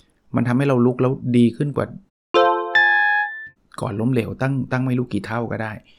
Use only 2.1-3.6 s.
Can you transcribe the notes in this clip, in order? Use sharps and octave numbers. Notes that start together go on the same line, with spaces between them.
F4 A4 C5
G#5 A6